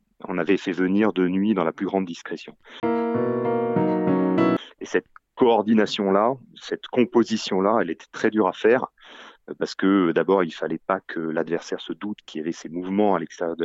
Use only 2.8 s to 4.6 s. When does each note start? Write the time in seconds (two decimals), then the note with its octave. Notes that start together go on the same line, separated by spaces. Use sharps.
2.83 A#3 E4
3.14 B2
3.45 A#3
3.76 F#3 D#4
4.07 F#3 C#4
4.37 B2 E4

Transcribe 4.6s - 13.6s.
Et cette coordination-là, cette composition-là, elle était très dure à faire euh, parce que d'abord, il fallait pas que l'adversaire se doute qu'il y avait ces mouvements à l'extérieur de